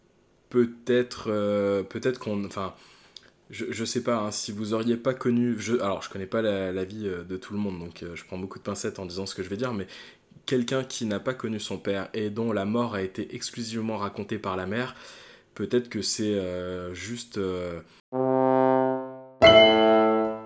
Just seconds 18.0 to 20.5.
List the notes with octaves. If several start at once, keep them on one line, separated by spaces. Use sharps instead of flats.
C3
A2 E5 C7 F#7